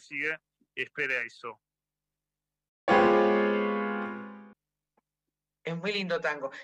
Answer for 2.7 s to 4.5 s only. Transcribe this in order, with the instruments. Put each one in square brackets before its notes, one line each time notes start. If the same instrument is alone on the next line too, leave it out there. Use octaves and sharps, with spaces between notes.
[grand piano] G#3 B3 C4 F4 G4 C#5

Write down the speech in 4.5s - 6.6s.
Es muy lindo tango.